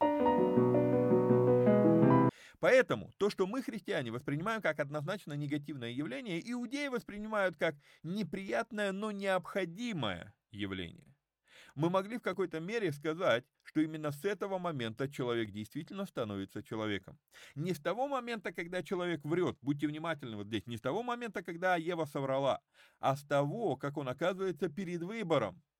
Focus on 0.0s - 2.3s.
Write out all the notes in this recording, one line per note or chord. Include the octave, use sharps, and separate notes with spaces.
D4 A#5
B3
A#5
F#3
B2
D4
B3
F#3
B2
B3
G#3
E3
C3
B5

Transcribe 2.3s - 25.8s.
Поэтому то, что мы, христиане, воспринимаем как однозначно негативное явление, иудеи воспринимают как неприятное, но необходимое явление. Мы могли в какой-то мере сказать, что именно с этого момента человек действительно становится человеком. Не с того момента, когда человек врет, будьте внимательны вот здесь, не с того момента, когда Ева соврала, а с того, как он оказывается перед выбором,